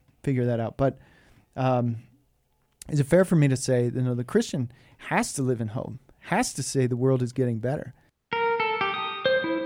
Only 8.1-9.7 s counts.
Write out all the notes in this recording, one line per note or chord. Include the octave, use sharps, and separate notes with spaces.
A#4
A4
G4
D#6
C5
E4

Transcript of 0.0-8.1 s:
figure that out. But um, is it fair for me to say, you know, the Christian has to live in hope, has to say the world is getting better